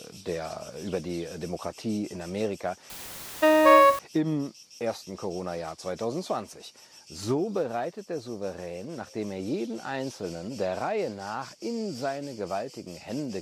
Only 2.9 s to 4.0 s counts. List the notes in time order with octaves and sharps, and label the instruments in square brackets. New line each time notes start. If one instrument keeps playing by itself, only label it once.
[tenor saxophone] D#4
[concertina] C#5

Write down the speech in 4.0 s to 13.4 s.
im ersten Corona-Jahr 2020? So bereitet der Souverän, nachdem er jeden Einzelnen der Reihe nach in seine gewaltigen Hände